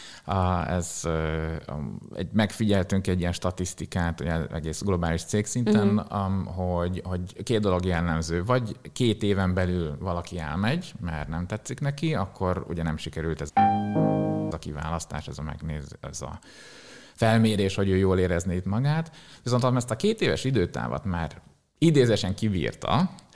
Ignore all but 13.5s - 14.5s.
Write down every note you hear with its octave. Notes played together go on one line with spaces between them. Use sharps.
G#2 G5
D#3 G#3 C4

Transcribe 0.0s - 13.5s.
A, ez egy, megfigyeltünk egy ilyen statisztikát, ugye egész globális cégszinten, uh-huh. um, hogy, hogy két dolog jellemző. Vagy két éven belül valaki elmegy, mert nem tetszik neki, akkor ugye nem sikerült ez